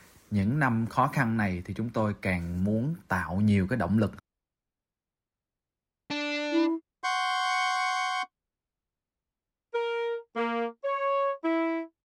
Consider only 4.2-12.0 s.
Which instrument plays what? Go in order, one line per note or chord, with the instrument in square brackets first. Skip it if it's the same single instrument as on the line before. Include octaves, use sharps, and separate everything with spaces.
[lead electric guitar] D4
[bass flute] E4
[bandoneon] F#5 C6 C#6 G6
[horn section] A#4
A#3
C#5
E4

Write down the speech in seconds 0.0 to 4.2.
những năm khó khăn này thì chúng tôi càng muốn tạo nhiều cái động lực